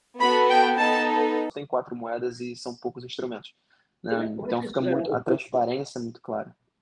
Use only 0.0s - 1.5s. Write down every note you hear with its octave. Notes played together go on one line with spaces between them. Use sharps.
B3 F#4 A4 B5
G5
B3 D#4 A4 A5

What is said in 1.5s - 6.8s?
tem quatro moedas e são poucos instrumentos. Né? Então fica muito, a transparência é muito clara.